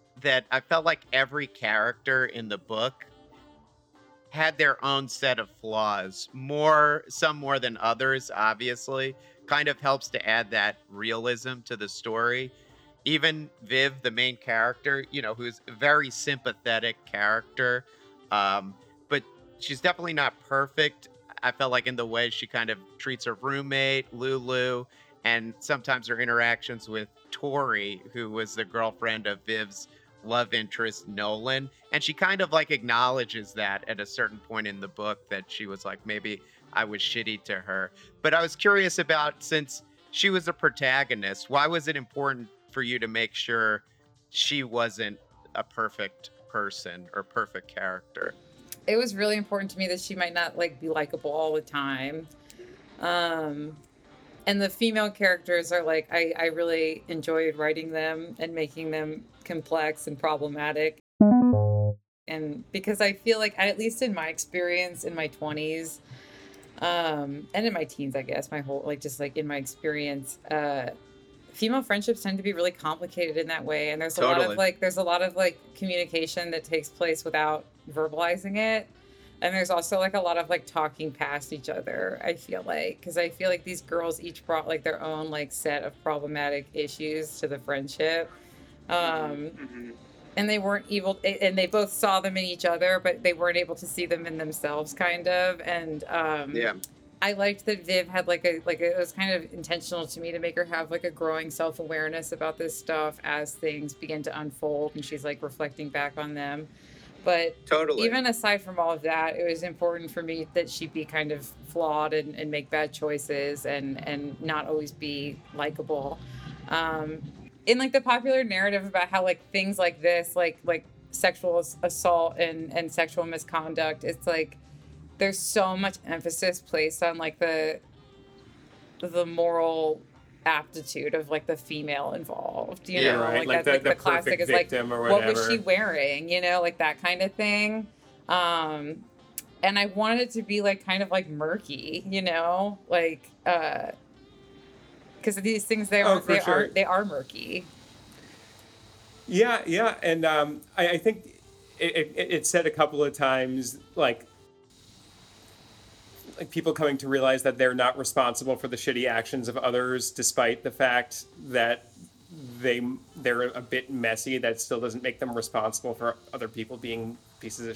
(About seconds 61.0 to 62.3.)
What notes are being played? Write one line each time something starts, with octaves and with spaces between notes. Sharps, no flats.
G#3
B3
B3
G#2